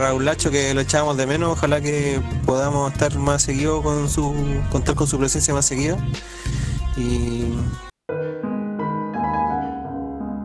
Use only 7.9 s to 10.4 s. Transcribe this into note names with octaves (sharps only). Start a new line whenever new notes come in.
D#3 B4
G#3
D#3 B5
D#2 G#5
B5
G#5
C#2 F#5
C#2
G#3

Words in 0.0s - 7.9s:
Raulacho que lo echamos de menos. Ojalá que podamos estar más seguido con su, contar con su presencia más seguida. Y,